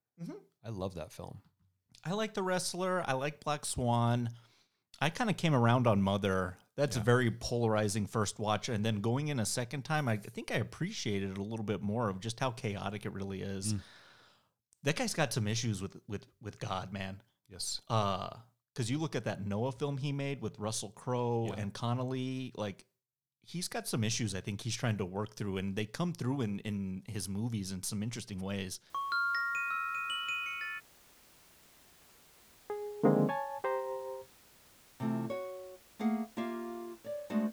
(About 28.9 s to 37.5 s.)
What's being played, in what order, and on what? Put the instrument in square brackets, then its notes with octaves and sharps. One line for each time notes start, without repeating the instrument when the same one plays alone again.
[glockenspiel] C#6
F6
A#6
D#7
E6
D#7
F#7
D#7
C#7
A6
[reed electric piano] G#4
D3 D#3 F3 G#3 A#3 C4
C#5 G#5 A5
G4 C5 A#5
[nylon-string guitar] C3 E3 A3 F4
F#4 C#5
A3 A#3 G#4 F5 F#5
A#3 F4 G4 E5 F5
C#5 D5
G#3 A3 B3 D4 F#4 C5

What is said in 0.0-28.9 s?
Mm-hmm. I love that film. I like the wrestler. I like Black Swan. I kind of came around on Mother. That's a very polarizing first watch, and then going in a second time, I think I appreciated it a little bit more of just how chaotic it really is. Mm. That guy's got some issues with with with God, man. Yes. Uh, because you look at that Noah film he made with Russell Crowe Yeah. and Connelly, like he's got some issues. I think he's trying to work through, and they come through in in his movies in some interesting ways.